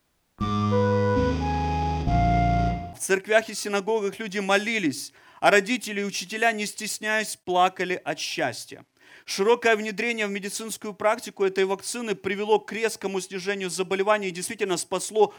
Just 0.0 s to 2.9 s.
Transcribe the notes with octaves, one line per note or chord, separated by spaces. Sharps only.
G#2 D6
B4
D#2 C4
G#5
A#1 F2 D3 F5